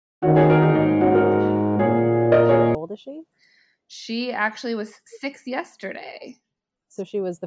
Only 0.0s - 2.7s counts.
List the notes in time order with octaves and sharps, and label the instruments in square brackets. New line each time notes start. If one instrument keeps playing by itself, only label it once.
[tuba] D#3 [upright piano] C#4 F#4
[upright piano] G#4 C#5
F#4 A#4
D#4 G#4
[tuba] G#2 [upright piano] D#4
[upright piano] C#4 F#4
F#4 A#4
[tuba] A#2 [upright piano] G#4 C#5
[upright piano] A#4 D#5
G#4 C#5